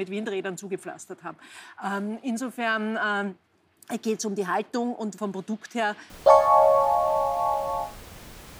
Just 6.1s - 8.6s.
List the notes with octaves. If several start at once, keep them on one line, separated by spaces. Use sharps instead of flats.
C#5 D#5 F5 G#5 A5 C#6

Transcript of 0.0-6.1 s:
mit Windrädern zugepflastert haben. Ähm, insofern ähm, geht es um die Haltung und vom Produkt her